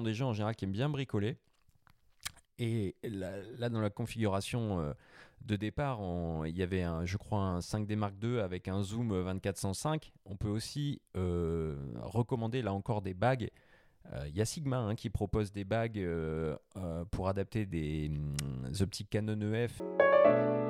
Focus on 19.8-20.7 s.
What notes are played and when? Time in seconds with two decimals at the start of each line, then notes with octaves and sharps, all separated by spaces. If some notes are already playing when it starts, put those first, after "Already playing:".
Already playing: F#3 C#4 E4 G#4
20.00 C#5
20.12 D5
20.24 B2 A3 D4 E5